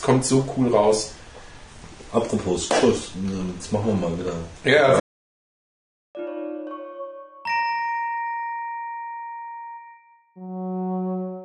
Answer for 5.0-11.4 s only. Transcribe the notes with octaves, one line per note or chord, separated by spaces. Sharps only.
D#4 F4 D5
C#5
C#5 C#6
A#5 A#6 D7
F#3